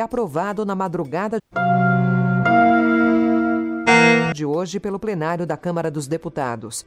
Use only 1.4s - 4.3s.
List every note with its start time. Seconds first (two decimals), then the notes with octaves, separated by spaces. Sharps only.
1.56 C3 F#3 F5
2.45 A#3 E4 F5
3.87 E3 A#3 F#5